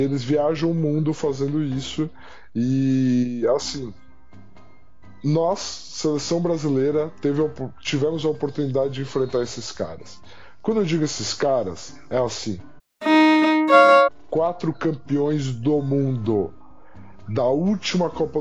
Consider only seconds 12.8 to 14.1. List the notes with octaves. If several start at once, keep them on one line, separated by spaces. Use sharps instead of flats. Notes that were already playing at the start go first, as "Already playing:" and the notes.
D#4
C#5 F5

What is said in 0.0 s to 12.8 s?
eles viajam o mundo fazendo isso. E assim, nós, seleção brasileira, teve, tivemos a oportunidade de enfrentar esses caras. Quando eu digo esses caras, é assim: